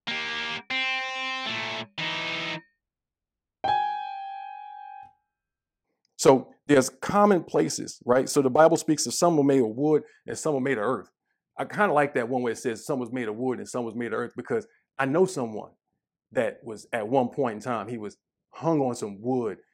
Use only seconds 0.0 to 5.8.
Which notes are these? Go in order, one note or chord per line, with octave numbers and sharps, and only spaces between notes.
A#3 G4
C4
A#2 A3
E3 D#4
G5 G#5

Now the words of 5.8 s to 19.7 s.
So there's common places, right? So the Bible speaks of some were made of wood and some were made of earth. I kind of like that one where it says some was made of wood and some was made of earth because I know someone that was at one point in time, he was hung on some wood